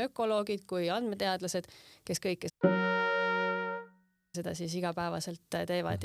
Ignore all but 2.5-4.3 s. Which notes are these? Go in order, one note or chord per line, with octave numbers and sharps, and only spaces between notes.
F#3 A#4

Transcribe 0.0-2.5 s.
ökoloogid kui andmeteadlased, kes kõike